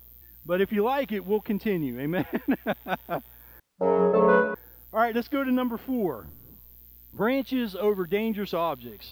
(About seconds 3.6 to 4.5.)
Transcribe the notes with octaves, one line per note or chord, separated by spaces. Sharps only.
F#2 C#3 F#3
G#4
D2 C#3 F#3 A3 A4
B4